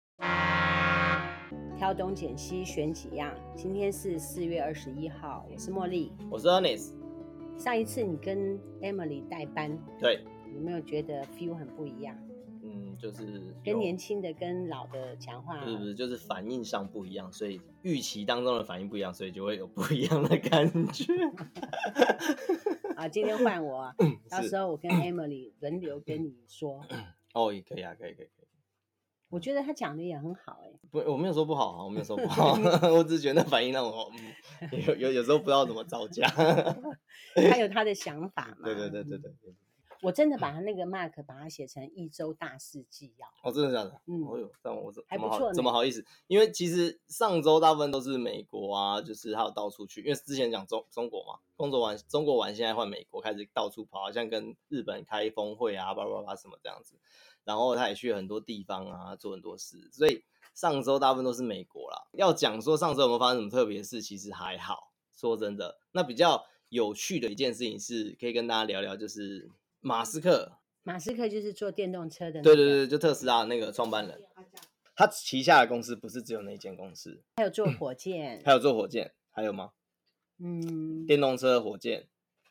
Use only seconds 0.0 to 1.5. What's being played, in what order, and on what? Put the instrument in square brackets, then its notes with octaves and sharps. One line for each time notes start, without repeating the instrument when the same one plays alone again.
[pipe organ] F2 D#3 F3 C#4 D#4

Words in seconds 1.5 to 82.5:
挑东拣西选几样。今天是四月二十一号，我是茉莉，我是 Ernest。上一次你跟 Emily 代班，对，有没有觉得 feel 很不一样？嗯，就是跟年轻的跟老的讲话，是不是就是反应上不一样，所以预期当中的反应不一样，所以就会有不一样的感觉。啊，今天换我，到时候我跟 Emily 轮流跟你说。哦，也可以啊，可以，可以，可以。我觉得他讲的也很好，哎，不，我没有说不好啊，我没有说不好我只是觉得那反应让我有有有时候不知道怎么招架。他有他的想法嘛？对对对对对。我真的把他那个 Mark 把它写成一周大事纪要哦，真的假的？嗯，哦呦，但我怎还不错，怎么好意思？因为其实上周大部分都是美国啊，就是他有到处去，因为之前讲中中国嘛，工作完中国完，现在换美国开始到处跑，好像跟日本开峰会啊，叭叭叭什么这样子。然后他也去很多地方啊，做很多事，所以上周大部分都是美国啦。要讲说上周有没有发生什么特别的事，其实还好。说真的，那比较有趣的一件事情是可以跟大家聊聊，就是马斯克。马斯克就是做电动车的，对对对，就特斯拉那个创办人，他旗下的公司不是只有那间公司，还有做火箭， 还有做火箭，还有吗？嗯，电动车、火箭，